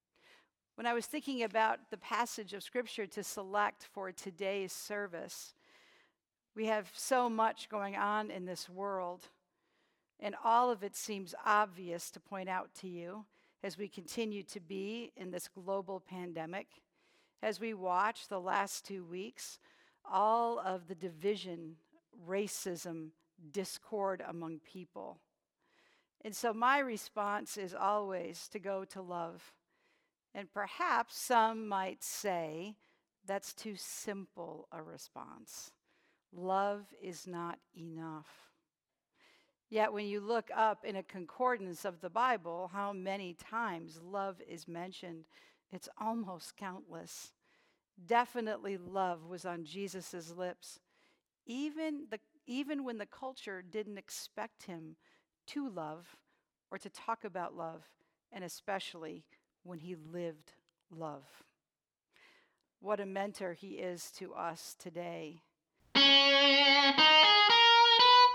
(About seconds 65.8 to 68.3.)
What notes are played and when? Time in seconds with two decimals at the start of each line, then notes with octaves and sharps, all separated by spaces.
65.96 C#4
66.99 D#4
67.23 G#4
67.50 A#4
68.00 B4